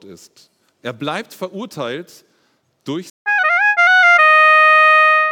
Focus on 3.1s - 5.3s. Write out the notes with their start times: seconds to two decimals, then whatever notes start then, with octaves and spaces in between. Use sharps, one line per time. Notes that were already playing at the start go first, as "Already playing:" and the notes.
3.27 G#5
3.38 F#5
3.44 D#5
3.50 F5
3.61 G#5
3.77 F5
3.87 F#5
4.03 F5
4.19 D#5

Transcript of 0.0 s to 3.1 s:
ist. Er bleibt verurteilt durch